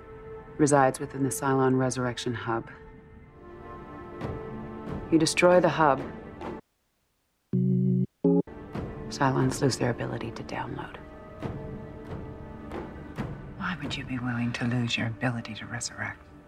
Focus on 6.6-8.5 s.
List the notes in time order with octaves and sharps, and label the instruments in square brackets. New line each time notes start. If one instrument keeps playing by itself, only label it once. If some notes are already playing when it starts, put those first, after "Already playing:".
[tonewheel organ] C3 F#3
F3 C#4 G#4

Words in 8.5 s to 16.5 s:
Cylons lose their ability to download. Why would you be willing to lose your ability to resurrect?